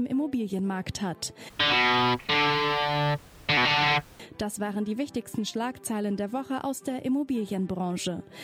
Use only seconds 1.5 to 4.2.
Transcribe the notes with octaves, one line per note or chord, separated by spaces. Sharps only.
D3
B2
D3
D3
B2
D3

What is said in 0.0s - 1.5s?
Immobilienmarkt hat.